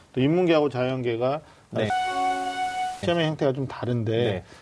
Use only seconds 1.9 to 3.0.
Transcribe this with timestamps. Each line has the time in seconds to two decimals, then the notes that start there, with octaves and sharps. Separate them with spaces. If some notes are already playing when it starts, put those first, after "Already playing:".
Already playing: F#5
2.08 C#4 F#4
2.44 F#5